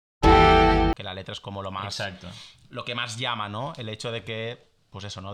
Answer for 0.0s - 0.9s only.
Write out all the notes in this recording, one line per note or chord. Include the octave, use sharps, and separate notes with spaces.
G1 D#2 E3 G3 F#4 G4 A4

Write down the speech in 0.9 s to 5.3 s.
Que la letra es como lo más... Exacto. Lo que más llama, ¿no? El hecho de que pues eso, ¿no?